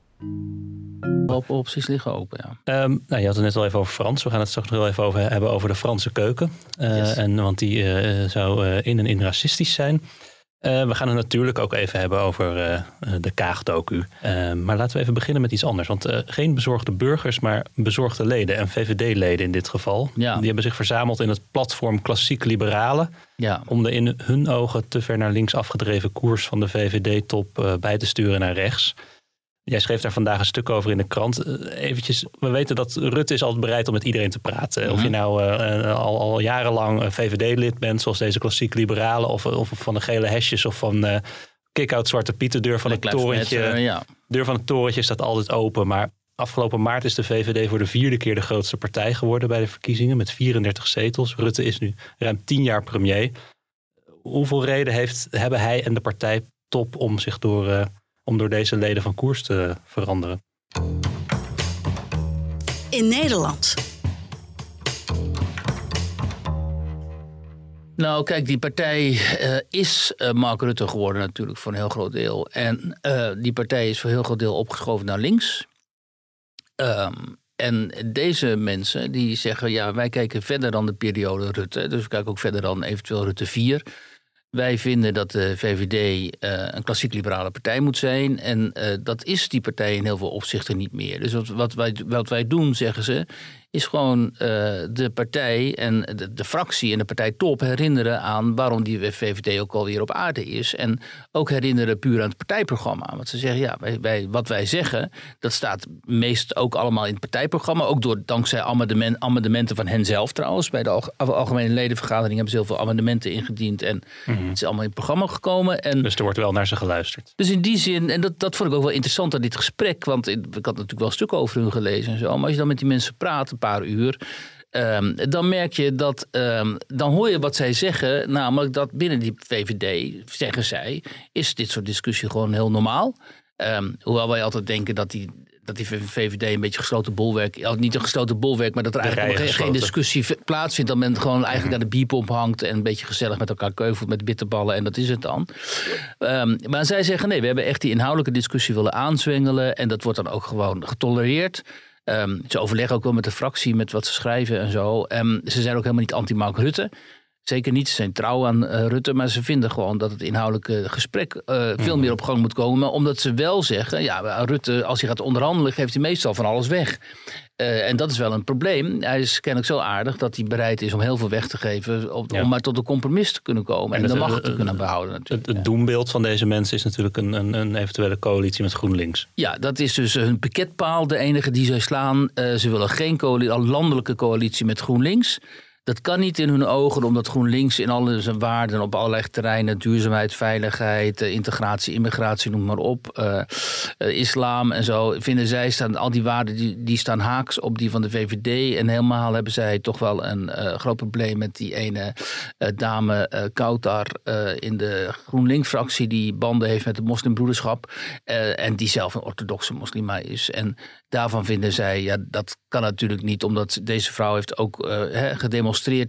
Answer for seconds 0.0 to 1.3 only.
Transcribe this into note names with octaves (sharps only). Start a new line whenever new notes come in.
G2 D#3 G#3 D#4
C#3 F3 C4 F4